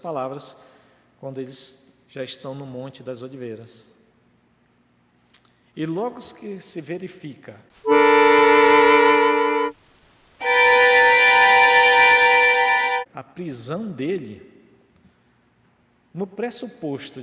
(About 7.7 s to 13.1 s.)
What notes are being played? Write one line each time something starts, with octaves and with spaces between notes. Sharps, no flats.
D4 A4 A#4 B5
B4 G5 A#5 A6 B6 D7